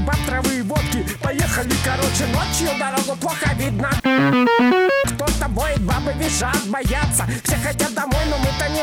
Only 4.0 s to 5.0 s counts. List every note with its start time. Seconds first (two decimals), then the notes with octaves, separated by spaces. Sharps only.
4.05 C4
4.18 C#3
4.33 B3
4.47 A#4
4.59 B3
4.71 F#4
4.89 C#5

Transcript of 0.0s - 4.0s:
баб травы и водки Поехали, короче, ночью. Дорогу плохо видно